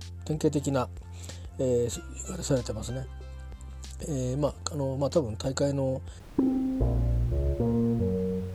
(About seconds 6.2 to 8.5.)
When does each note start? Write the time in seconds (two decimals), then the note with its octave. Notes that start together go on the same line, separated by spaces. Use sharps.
6.38 C4
6.81 A#1
7.32 C#2
7.60 A#2
7.99 F#2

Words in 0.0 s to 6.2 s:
典型的な、えー、数字がされてますね。えー、まああのまあ多分大会の